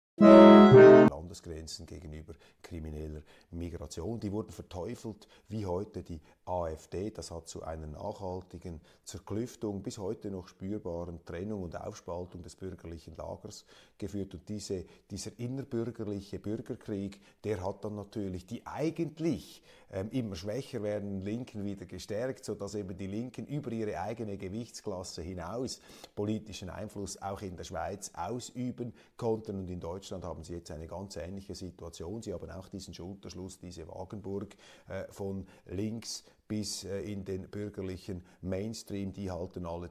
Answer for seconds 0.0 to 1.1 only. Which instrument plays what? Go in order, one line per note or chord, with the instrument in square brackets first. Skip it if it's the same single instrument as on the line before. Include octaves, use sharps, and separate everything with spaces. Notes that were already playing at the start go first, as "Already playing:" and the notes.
[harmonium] F#3 E5 [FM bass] G#3 [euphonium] E4
[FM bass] C3 [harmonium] A3 D#4 [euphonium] G4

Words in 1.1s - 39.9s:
Landesgrenzen gegenüber krimineller Migration. Die wurden verteufelt wie heute die AfD. Das hat zu einer nachhaltigen Zerklüftung, bis heute noch spürbaren Trennung und Aufspaltung des bürgerlichen Lagers geführt. Und diese, dieser innerbürgerliche Bürgerkrieg, der hat dann natürlich die eigentlich ähm, immer schwächer werdenden Linken wieder gestärkt, sodass eben die Linken über ihre eigene Gewichtsklasse hinaus politischen Einfluss auch in der Schweiz ausüben konnten. Und in Deutschland haben sie jetzt eine ganz ähnliche Situation. Sie haben auch diesen Schulterschluss, diese Wagenburg äh, von links bis äh, in den bürgerlichen Mainstream, die halten alle